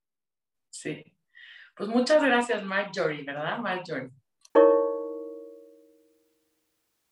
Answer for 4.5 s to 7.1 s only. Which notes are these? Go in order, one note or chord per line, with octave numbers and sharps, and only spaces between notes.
D#4 E4 A#4 C#5 D#5 C#6